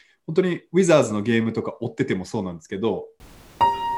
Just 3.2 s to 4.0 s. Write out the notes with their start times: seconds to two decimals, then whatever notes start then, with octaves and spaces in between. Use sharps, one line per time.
3.61 A#5